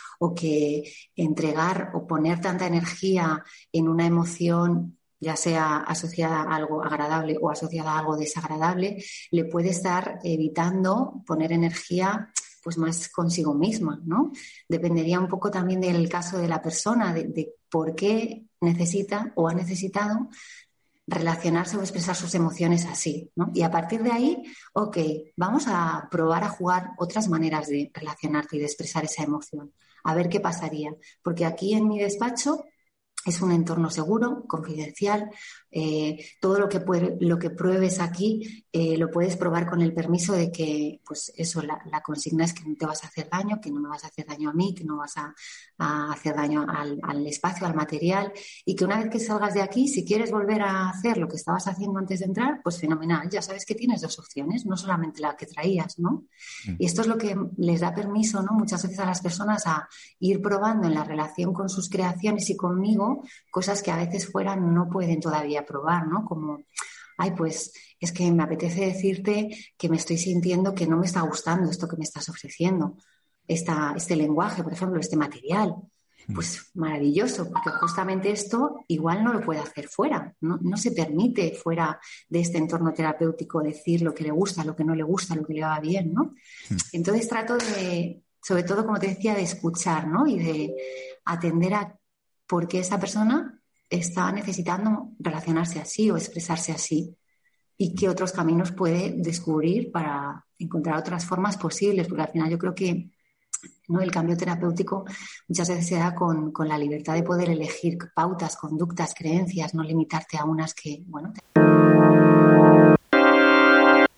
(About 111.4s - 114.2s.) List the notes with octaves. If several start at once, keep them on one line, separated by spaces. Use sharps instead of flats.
D#3 F3 A3 D#4
C#4 D#4 G4 C5 F5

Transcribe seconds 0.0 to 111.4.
o que entregar o poner tanta energía en una emoción ya sea asociada a algo agradable o asociada a algo desagradable, le puede estar evitando poner energía pues más consigo misma, ¿no? Dependería un poco también del caso de la persona, de, por qué necesita o ha necesitado relacionarse o expresar sus emociones así, ¿no? Y a partir de ahí, ok, vamos a probar a jugar otras maneras de relacionarte y de expresar esa emoción, a ver qué pasaría. Porque aquí en mi despacho es un entorno seguro, confidencial. Eh, todo lo que, puede, lo que pruebes aquí eh, lo puedes probar con el permiso de que, pues eso, la, la, consigna es que no te vas a hacer daño, que no me vas a hacer daño a mí, que no vas a, a hacer daño al, al, espacio, al material, y que una vez que salgas de aquí, si quieres volver a hacer lo que estabas haciendo antes de entrar, pues fenomenal. Ya sabes que tienes dos opciones, no solamente la que traías, ¿no? Mm. Y esto es lo que les da permiso, ¿no? Muchas veces a las personas a ir probando en la relación con sus creaciones y conmigo cosas que a veces fuera no pueden todavía probar, ¿no? Como, ay, pues es que me apetece decirte que me estoy sintiendo que no me está gustando esto que me estás ofreciendo, esta, este lenguaje, por ejemplo, este material. Mm. Pues maravilloso, porque justamente esto igual no lo puede hacer fuera, no, no se permite fuera de este entorno terapéutico decir lo que le gusta, lo que no le gusta, lo que le va bien, ¿no? Mm. Entonces trato de, sobre todo, como te decía, de escuchar, ¿no? Y de atender a porque esa persona está necesitando relacionarse así o expresarse así y qué otros caminos puede descubrir para encontrar otras formas posibles, porque al final yo creo que ¿no? El cambio terapéutico muchas veces se da con, la libertad de poder elegir pautas, conductas, creencias, no limitarte a unas que, bueno, te